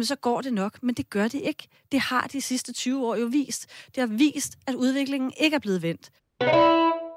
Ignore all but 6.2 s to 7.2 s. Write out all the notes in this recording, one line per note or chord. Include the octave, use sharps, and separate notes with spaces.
B3
D#4
E4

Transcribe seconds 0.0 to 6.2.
så går det nok. Men det gør det ikke. Det har de sidste 20 år jo vist. Det har vist, at udviklingen ikke er blevet vendt.